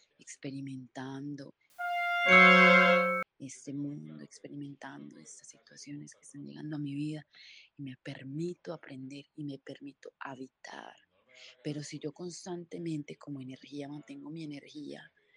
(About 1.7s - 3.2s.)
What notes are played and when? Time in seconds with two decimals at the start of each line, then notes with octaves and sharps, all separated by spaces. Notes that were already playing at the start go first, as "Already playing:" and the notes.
1.81 F5
2.29 F#3 C5 C#5 E6 G6 C#7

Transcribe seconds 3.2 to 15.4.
este mundo, experimentando estas situaciones que están llegando a mi vida y me permito aprender y me permito habitar. Pero si yo constantemente como energía mantengo mi energía